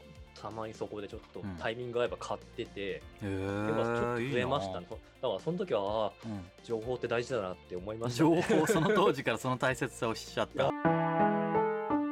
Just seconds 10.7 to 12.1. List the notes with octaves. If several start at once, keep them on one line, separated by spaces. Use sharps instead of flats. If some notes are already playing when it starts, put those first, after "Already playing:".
Already playing: D4
E3
G#3
A4
D4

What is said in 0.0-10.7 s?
たまにそこでちょっとうん。タイミング合えば買ってて、へでまあちょっとえ増えましたね。だからその時はあーうん。情報って大事だなって思いました情ね報その当時からその大切さを知っちゃった。